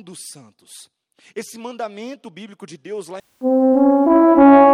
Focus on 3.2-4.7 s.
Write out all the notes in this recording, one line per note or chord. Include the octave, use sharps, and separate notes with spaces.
C4
C#4
E4
C#4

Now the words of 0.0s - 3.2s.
dos santos. Esse mandamento bíblico de Deus, lá